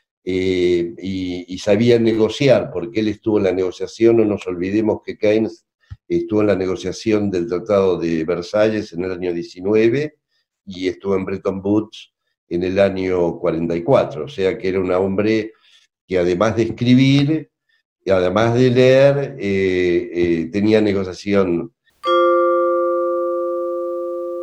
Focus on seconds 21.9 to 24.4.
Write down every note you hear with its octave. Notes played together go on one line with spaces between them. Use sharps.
F4 C5 D6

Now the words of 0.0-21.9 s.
eh, y, sabía negociar, porque él estuvo en la negociación, no nos olvidemos que Keynes estuvo en la negociación del Tratado de Versalles en el año 19 y estuvo en Bretton Woods en el año 44, o sea que era un hombre que además de escribir, y además de leer, eh, eh, tenía negociación